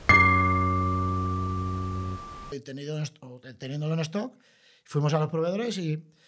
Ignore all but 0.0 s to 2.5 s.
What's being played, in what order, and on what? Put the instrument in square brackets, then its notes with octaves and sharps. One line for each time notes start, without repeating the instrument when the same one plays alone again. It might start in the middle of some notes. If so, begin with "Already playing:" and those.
[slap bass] F#2 [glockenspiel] D6 [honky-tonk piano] C7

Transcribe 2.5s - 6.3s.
y tenido teniéndolo en stock. Fuimos a los proveedores y,